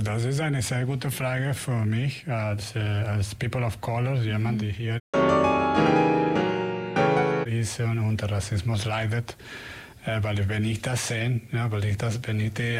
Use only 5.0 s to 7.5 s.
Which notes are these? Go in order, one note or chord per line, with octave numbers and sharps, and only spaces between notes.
F2 C3 D#3 F#3 A3 C#5
D5
G#5
G#5
C#3 E3 G3 A#3 D#4 G#5
G5
G#5
A#2 F#3 A#3
C#3 E3 A3 C#4 G5
F#5